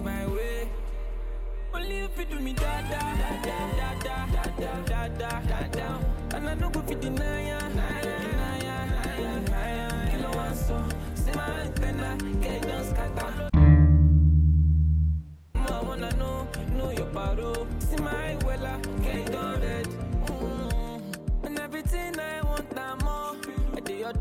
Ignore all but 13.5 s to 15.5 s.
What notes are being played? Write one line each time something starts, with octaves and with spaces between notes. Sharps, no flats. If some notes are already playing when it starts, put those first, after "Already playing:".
D#2 D3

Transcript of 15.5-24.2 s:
More wanna know, know your paro See my wella, get it done red your